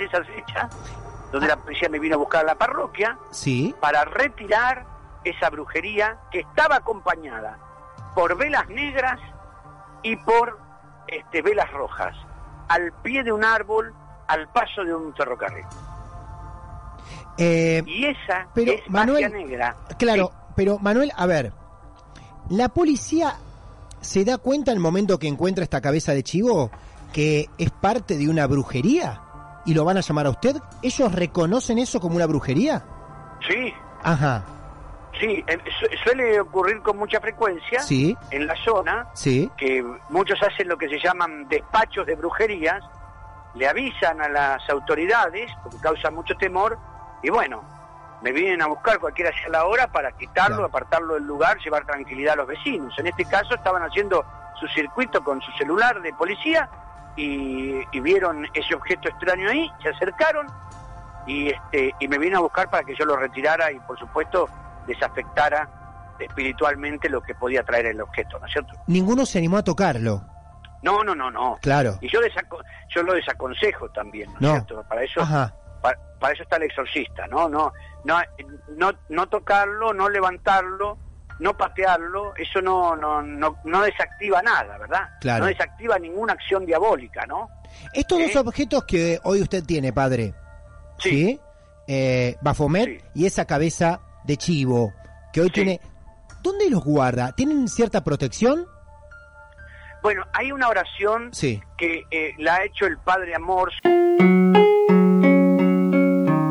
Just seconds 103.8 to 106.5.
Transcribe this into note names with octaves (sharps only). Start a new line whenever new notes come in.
F4
F#3
G#4
F#3
C#4
F#3
C#4
D#3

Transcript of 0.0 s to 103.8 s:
esa fecha, donde la policía me vino a buscar a la parroquia, Sí. para retirar esa brujería que estaba acompañada por velas negras y por este, velas rojas, al pie de un árbol, al paso de un ferrocarril. Eh, Y esa Pero, es Manuel, magia negra. claro, Sí, pero Manuel, a ver, la policía se da cuenta en el momento que encuentra esta cabeza de chivo que es parte de una brujería y lo van a llamar a usted. ¿Ellos reconocen eso como una brujería? sí, Ajá. sí, su- suele ocurrir con mucha frecuencia Sí, en la zona sí. que muchos hacen lo que se llaman despachos de brujerías, le avisan a las autoridades, porque causa mucho temor, y bueno, me vienen a buscar cualquiera sea la hora para quitarlo, Claro. apartarlo del lugar, llevar tranquilidad a los vecinos. En este caso estaban haciendo su circuito con su celular de policía y, y vieron ese objeto extraño ahí, se acercaron y este y me vino a buscar para que yo lo retirara y por supuesto desafectara espiritualmente lo que podía traer el objeto, ¿no es cierto? Ninguno se animó a tocarlo. No, no, no, no. Claro. Y yo, desaco- yo lo desaconsejo también, ¿no es No. cierto? Para eso, para, para eso está el exorcista, ¿no? No, no, no, no tocarlo, no levantarlo, no patearlo, eso no, no, no, no desactiva nada, ¿verdad? Claro. No desactiva ninguna acción diabólica, ¿no? Estos ¿Eh? dos objetos que hoy usted tiene, padre. Sí. ¿Sí? Eh, Bafomet Sí. y esa cabeza de chivo que hoy Sí. tiene. ¿Dónde los guarda? ¿Tienen cierta protección? Bueno, hay una oración que eh, la ha hecho el padre Amors,